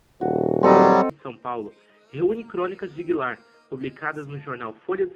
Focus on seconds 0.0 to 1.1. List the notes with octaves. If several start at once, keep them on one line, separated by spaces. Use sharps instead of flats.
D#1 F#4
F#3 G3 C4 A4 D#5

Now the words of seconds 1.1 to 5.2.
de São Paulo, reúne crônicas de Aguilar, publicadas no jornal Folha de